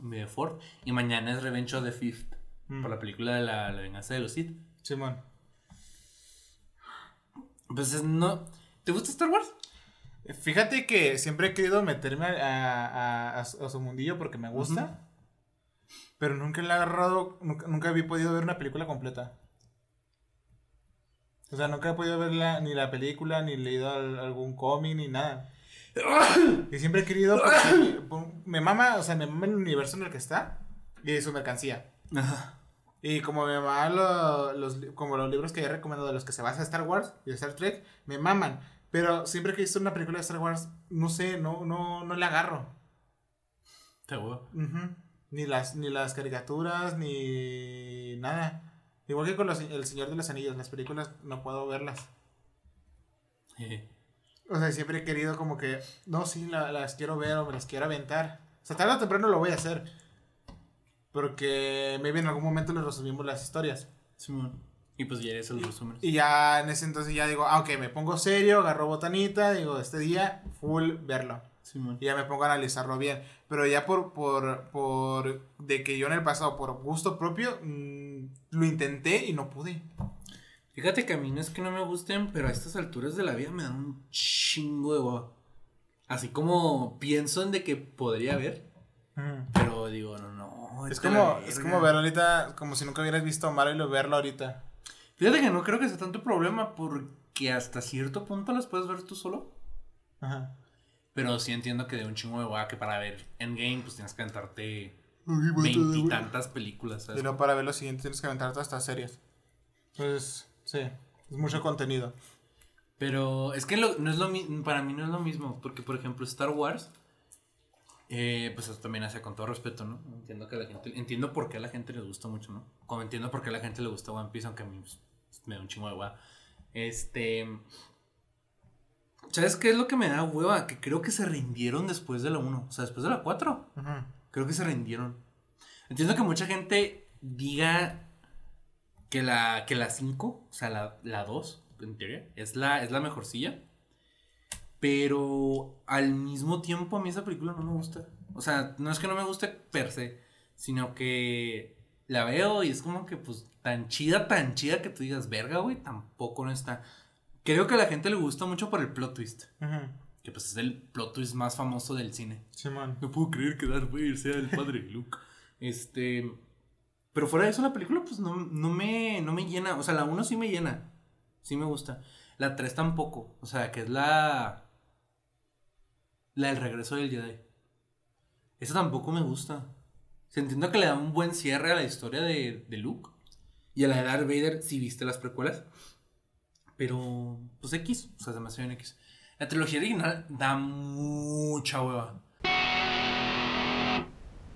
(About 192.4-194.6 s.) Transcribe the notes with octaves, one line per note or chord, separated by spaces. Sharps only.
E2 F#4